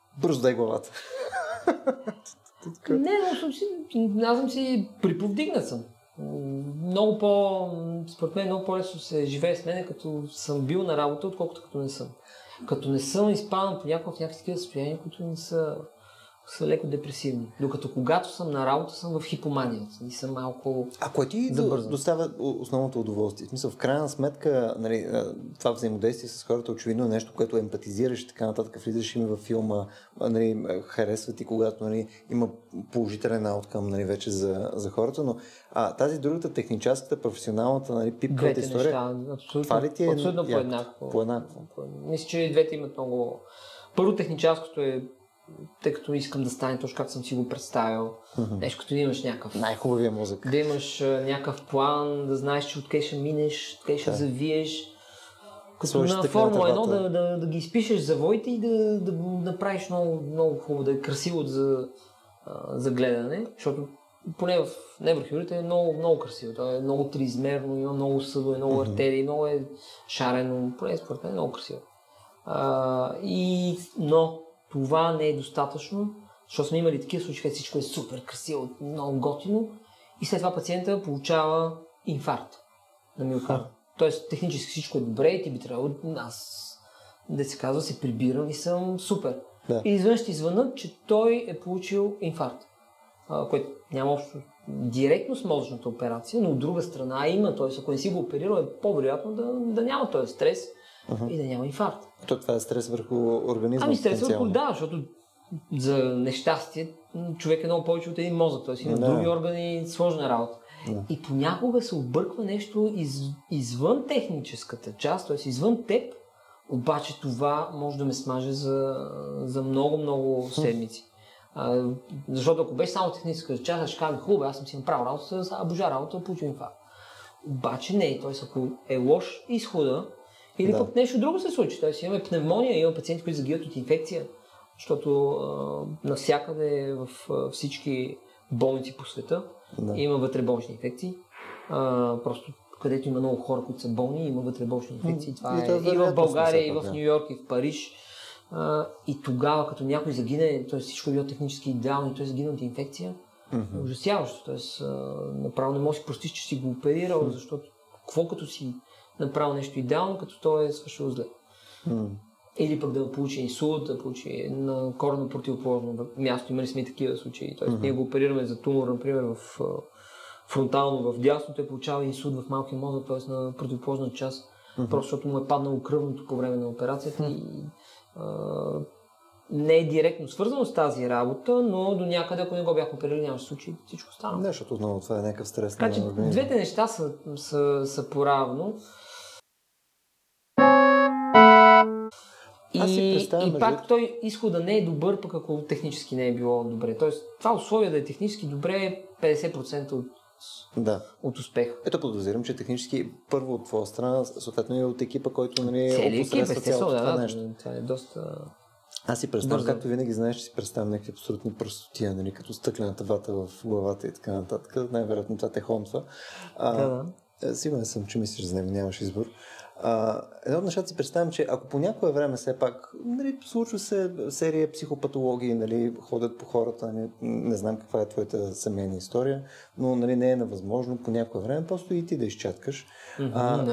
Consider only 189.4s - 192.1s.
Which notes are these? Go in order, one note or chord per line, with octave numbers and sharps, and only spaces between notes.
C4 C#5 G#5
A3 E5 F#5 B5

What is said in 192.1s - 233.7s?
Аз И, и между пак той изхода не е добър, пък ако технически не е било добре. Тоест, това условие да е технически добре е 50% от, Да. от успех. Ето подозирам, че технически първо от твоя страна, съответно и от екипа, който нали, екип, опосредства цялото да, това да, нещо. това е доста... Аз си представям, Бързо. както винаги знаеш, че си представям някакви абсолютни пръстотия, нали, като стъклената вата в главата и така нататък. Най-вероятно това те хомства. А, Да, да. е, Сигурен съм, че мислиш за него, нямаш избор. А, едно от нещата си представям, че ако по някое време все пак нали, случва се серия психопатологии, нали, ходят по хората, не, не знам каква е твоята семейна история, но нали, не е невъзможно по някое време просто и ти да изчаткаш. а, да.